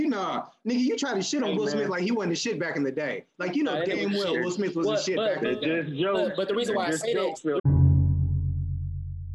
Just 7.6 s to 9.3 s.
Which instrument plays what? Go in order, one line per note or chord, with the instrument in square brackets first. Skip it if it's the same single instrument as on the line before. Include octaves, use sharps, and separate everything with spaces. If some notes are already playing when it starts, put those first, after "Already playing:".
[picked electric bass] F1 C#3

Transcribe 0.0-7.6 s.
you know nigga you try to shit on Hey, Will man. Smith like he wasn't the shit back in the day. Like you know Nah, damn nigga well shit. Will Smith was But- the shit but- back in the day. But, but the reason why I say that, the